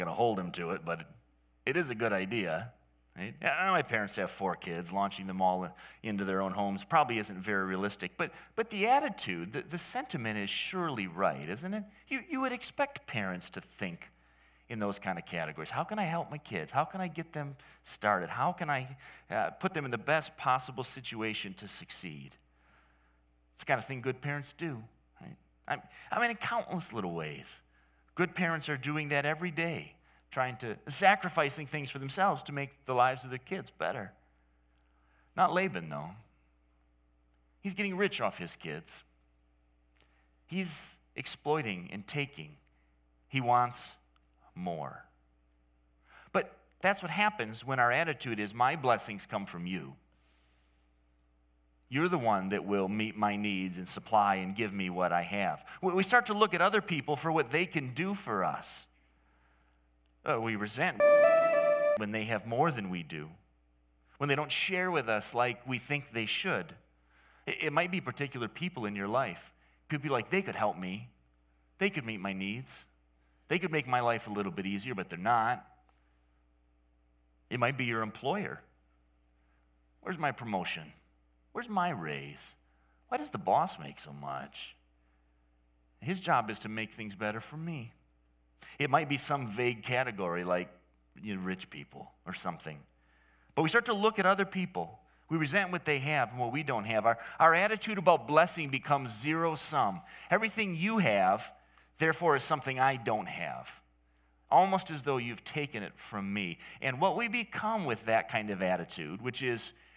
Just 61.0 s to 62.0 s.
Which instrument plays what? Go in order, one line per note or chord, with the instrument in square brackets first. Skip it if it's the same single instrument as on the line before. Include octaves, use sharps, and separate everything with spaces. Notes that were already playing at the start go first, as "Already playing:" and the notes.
Already playing: [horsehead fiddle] D5
E5
D5